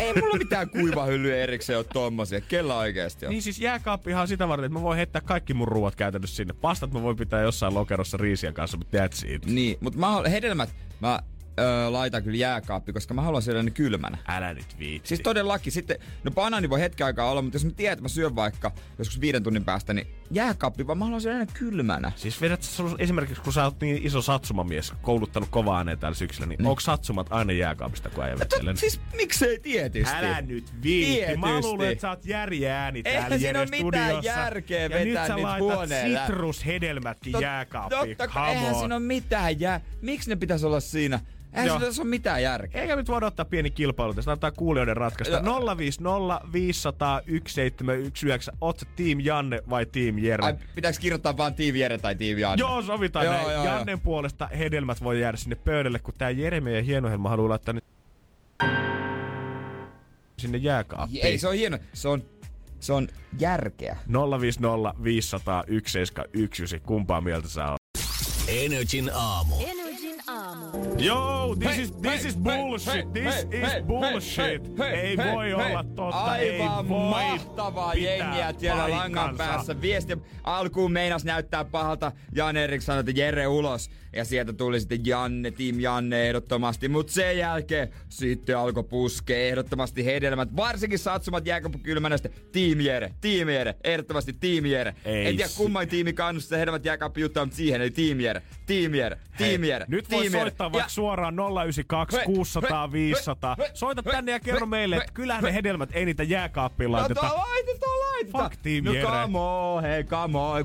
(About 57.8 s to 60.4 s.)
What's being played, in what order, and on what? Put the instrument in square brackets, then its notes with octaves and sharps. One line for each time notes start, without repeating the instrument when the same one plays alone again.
[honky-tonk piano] G1 C3 A#5 G6